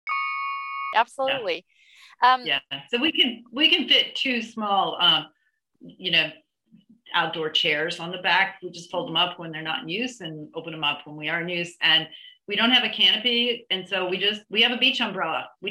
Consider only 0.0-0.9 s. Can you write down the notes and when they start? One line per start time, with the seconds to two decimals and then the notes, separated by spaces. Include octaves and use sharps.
0.07 C#6 D#6 C#7